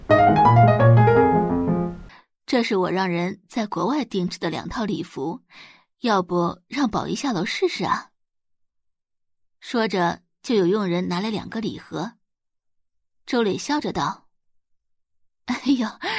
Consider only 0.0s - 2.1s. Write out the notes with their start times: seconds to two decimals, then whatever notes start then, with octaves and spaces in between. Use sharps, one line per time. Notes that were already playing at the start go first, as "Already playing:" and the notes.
0.09 G#2 D#5
0.18 F5
0.27 D#3 G#3 F#5
0.36 G#5
0.45 A#2 B5
0.56 F5
0.63 G#3 D#5
0.79 A#2 C#5
0.97 G#3 G#4
1.07 A#4
1.15 F2 G#4
1.32 F3 G#3
1.49 F2
1.67 F3 G#3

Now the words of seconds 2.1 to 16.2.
这是我让人在国外定制的两套礼服，要不让宝仪下楼试试啊？说着，就有佣人拿来两个礼盒。周磊笑着道：“哎呦，